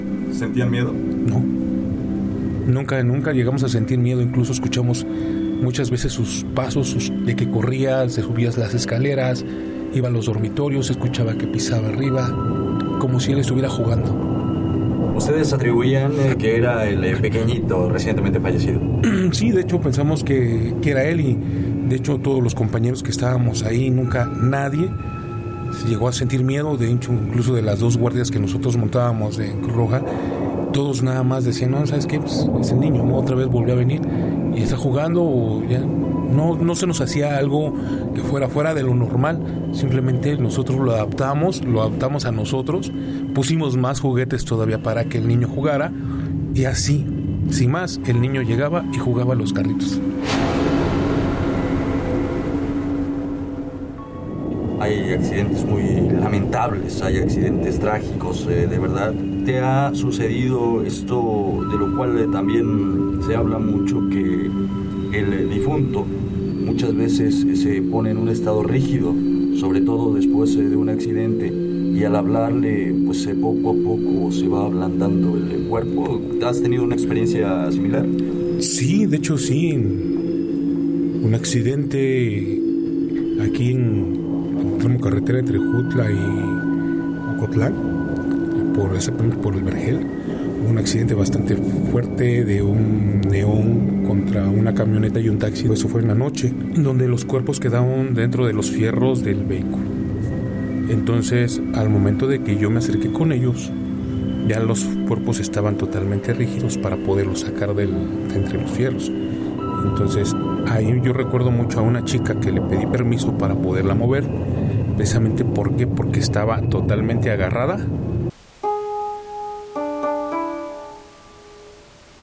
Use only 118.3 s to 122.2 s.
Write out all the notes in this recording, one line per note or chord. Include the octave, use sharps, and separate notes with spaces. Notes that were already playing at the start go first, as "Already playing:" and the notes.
G#4
D4
D4
E4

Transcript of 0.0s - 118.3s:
¿Sentían miedo? No. Nunca, nunca llegamos a sentir miedo, incluso escuchamos muchas veces sus pasos, sus, de que corría, se subía las escaleras, iba a los dormitorios, escuchaba que pisaba arriba, como si él estuviera jugando. ¿Ustedes atribuían eh, que era el eh, pequeñito recientemente fallecido? Sí, de hecho pensamos que, que era él y de hecho, todos los compañeros que estábamos ahí, nunca nadie llegó a sentir miedo. De hecho, incluso de las dos guardias que nosotros montábamos en Cruz Roja, todos nada más decían, no, ¿sabes qué? Pues, es el niño, otra vez volvió a venir y está jugando. O ya, no, no se nos hacía algo que fuera fuera de lo normal. Simplemente nosotros lo adaptamos, lo adaptamos a nosotros. Pusimos más juguetes todavía para que el niño jugara. Y así, sin más, el niño llegaba y jugaba los carritos. hay accidentes muy lamentables, hay accidentes trágicos, eh, de verdad. ¿Te ha sucedido esto de lo cual eh, también se habla mucho que el eh, difunto muchas veces se pone en un estado rígido, sobre todo después de un accidente? Y al hablarle, pues poco a poco se va ablandando el cuerpo. ¿Has tenido una experiencia similar? Sí, de hecho sí. Un accidente aquí en tramo carretera entre Jutla y Ocotlán, por, exactamente por el Vergel, un accidente bastante fuerte de un neón contra una camioneta y un taxi. Eso fue en la noche, donde los cuerpos quedaron dentro de los fierros del vehículo. Entonces, al momento de que yo me acerqué con ellos, ya los cuerpos estaban totalmente rígidos para poderlos sacar del, de entre los fierros. Entonces, ahí yo recuerdo mucho a una chica que le pedí permiso para poderla mover Precisamente ¿por Porque estaba totalmente agarrada